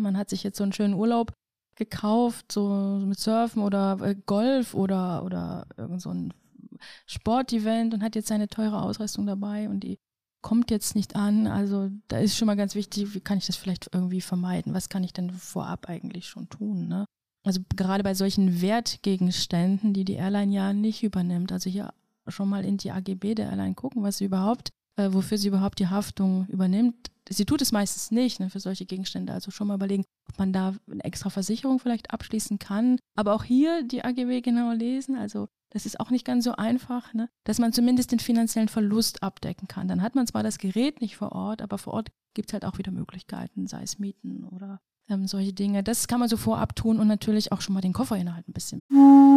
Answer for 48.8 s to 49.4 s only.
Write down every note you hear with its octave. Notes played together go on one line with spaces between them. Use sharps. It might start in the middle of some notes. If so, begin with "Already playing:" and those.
C#4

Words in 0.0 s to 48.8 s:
Man hat sich jetzt so einen schönen Urlaub gekauft, so mit Surfen oder äh, Golf oder, oder irgend so ein Sportevent und hat jetzt seine teure Ausrüstung dabei und die kommt jetzt nicht an. Also da ist schon mal ganz wichtig, wie kann ich das vielleicht irgendwie vermeiden? Was kann ich denn vorab eigentlich schon tun? Ne? Also gerade bei solchen Wertgegenständen, die die Airline ja nicht übernimmt. Also hier schon mal in die AGB der Airline gucken, was sie überhaupt, äh, wofür sie überhaupt die Haftung übernimmt. Sie tut es meistens nicht ne, für solche Gegenstände. Also schon mal überlegen, ob man da eine extra Versicherung vielleicht abschließen kann. Aber auch hier die AGB genau lesen. Also das ist auch nicht ganz so einfach, ne? dass man zumindest den finanziellen Verlust abdecken kann. Dann hat man zwar das Gerät nicht vor Ort, aber vor Ort gibt es halt auch wieder Möglichkeiten, sei es Mieten oder ähm, solche Dinge. Das kann man so vorab tun und natürlich auch schon mal den Kofferinhalt ein bisschen